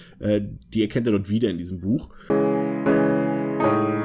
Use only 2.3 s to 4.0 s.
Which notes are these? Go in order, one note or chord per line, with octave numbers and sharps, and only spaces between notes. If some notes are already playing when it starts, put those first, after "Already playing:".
Already playing: C#3 E3 G#3 C#4
C#3 E3 G#3 C#4
A2 G#3 D#4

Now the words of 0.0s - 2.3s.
äh, die erkennt er dort wieder in diesem Buch.